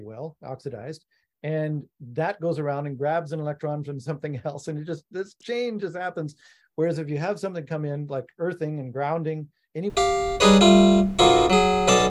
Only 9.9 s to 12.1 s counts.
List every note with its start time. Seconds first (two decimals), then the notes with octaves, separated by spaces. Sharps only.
9.97 G4 F5
10.40 G3 D4 D#4 G#4 B4 C#5
10.61 G3 A3 F4
11.19 B1 F#2 B2 A#3 F4 C#6
11.50 F#3 G#4
11.88 B1 B2 C#4 A4 D5 A5